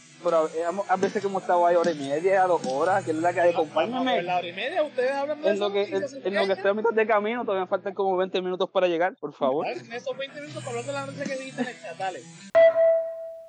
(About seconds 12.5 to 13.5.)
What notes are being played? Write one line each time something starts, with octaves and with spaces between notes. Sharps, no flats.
E5